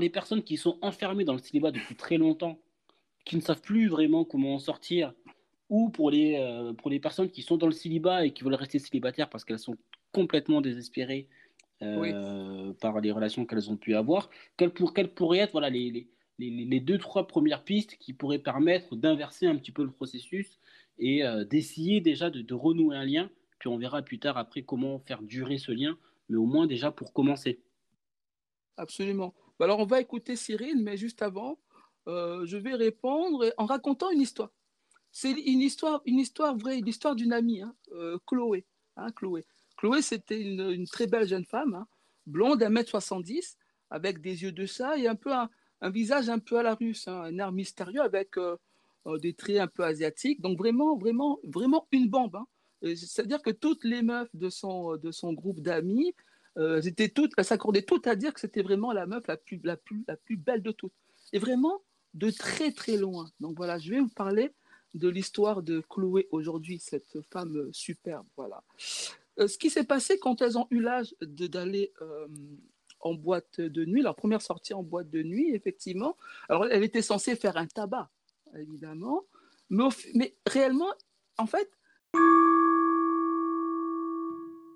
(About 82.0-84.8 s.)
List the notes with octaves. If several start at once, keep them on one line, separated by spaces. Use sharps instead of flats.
E4 C#6 D6 G#6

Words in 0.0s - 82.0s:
les personnes qui sont enfermées dans le célibat depuis très longtemps, qui ne savent plus vraiment comment en sortir, ou pour les, euh, pour les personnes qui sont dans le célibat et qui veulent rester célibataires parce qu'elles sont complètement désespérées euh, par les relations qu'elles ont pu avoir, quelles, pour, quelles pourraient être voilà, les, les, les, deux, trois premières pistes qui pourraient permettre d'inverser un petit peu le processus et euh, d'essayer déjà de, de renouer un lien puis on verra plus tard après comment faire durer ce lien, mais au moins déjà pour commencer. Absolument. Bah, alors on va écouter Cyril, mais juste avant, je vais répondre en racontant une histoire. C'est une histoire, une histoire vraie, une histoire d'une amie, hein, euh, Chloé. Hein, Chloé. Chloé, c'était une, très belle jeune femme, hein, blonde, 1m70, avec des yeux de ça et un peu un, visage un peu à la russe, un air mystérieux avec euh, des traits un peu asiatiques. Donc vraiment, vraiment, vraiment une bombe. C'est-à-dire que toutes les meufs de son, de son groupe d'amis, euh, elles s'accordaient toutes à dire que c'était vraiment la meuf la plus, la, plus, la plus belle de toutes. Et vraiment de très très loin. Donc voilà, je vais vous parler de l'histoire de Chloé aujourd'hui, cette femme superbe. Voilà. Euh, ce qui s'est passé quand elles ont eu l'âge d'aller euh, en boîte de nuit, leur première sortie en boîte de nuit, effectivement. Alors, elle était censée faire un tabac, évidemment, mais, mais réellement, en fait,